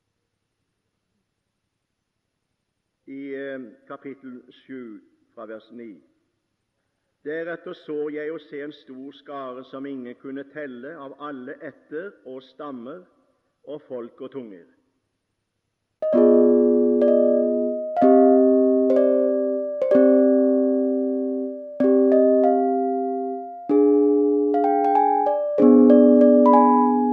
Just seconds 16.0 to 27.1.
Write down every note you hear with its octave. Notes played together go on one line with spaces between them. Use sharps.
D#5
B3 F4 G#4 D5
D5
D#5
F5
C4 G4 D#5
C5
D5
C5
C4 G4 D5
C4 G4 D5
D#5
F5
D4 G#4
F5
G5
G5
G#5
D5
B3 D4 G#4 C5
D5
D5
B5
G#5